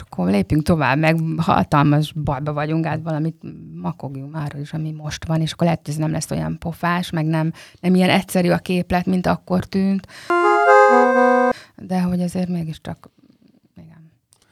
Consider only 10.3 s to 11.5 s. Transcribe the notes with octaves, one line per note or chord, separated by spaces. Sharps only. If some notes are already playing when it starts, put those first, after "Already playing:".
Already playing: F4 F5
G#4
G#4 C5
B3
B3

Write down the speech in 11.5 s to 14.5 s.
de hogy azért mégiscsak, igen.